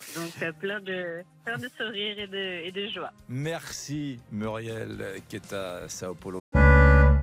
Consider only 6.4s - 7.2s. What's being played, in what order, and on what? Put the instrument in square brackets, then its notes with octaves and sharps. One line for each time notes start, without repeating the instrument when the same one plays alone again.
[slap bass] C#2 A3 [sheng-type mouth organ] C#4 D4 B4